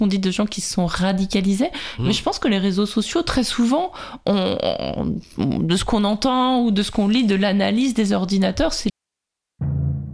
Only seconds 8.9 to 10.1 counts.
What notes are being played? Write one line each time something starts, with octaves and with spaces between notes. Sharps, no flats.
E2 C#3 G#3